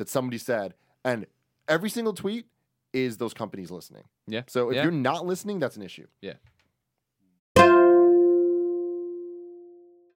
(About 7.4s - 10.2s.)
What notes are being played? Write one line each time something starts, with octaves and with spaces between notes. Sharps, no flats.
F4 C5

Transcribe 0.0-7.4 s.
that somebody said, and every single tweet is those companies listening. Yeah. So if Yeah. you're not listening, that's an issue. Yeah.